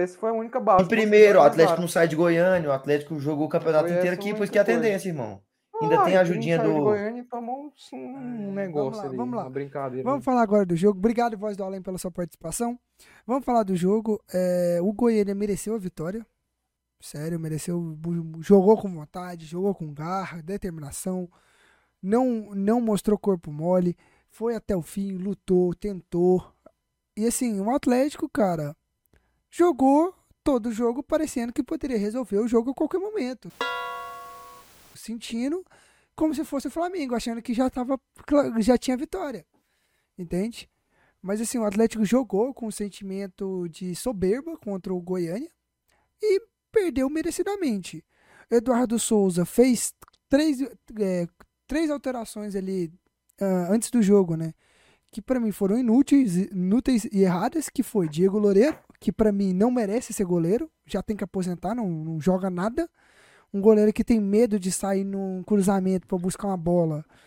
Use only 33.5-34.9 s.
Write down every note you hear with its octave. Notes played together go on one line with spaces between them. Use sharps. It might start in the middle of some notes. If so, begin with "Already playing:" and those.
B4 C#5 F5 F#5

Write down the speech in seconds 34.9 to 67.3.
Sentindo como se fosse o Flamengo, achando que já, tava, já tinha vitória. Entende? Mas assim, o Atlético jogou com um sentimento de soberba contra o Goiânia e perdeu merecidamente. Eduardo Souza fez três, é, três alterações ali ah, antes do jogo, né? Que pra mim foram inúteis, inúteis e erradas, que foi Diego Loureiro, que pra mim não merece ser goleiro, já tem que aposentar, não, não joga nada. Um goleiro que tem medo de sair num cruzamento pra buscar uma bola.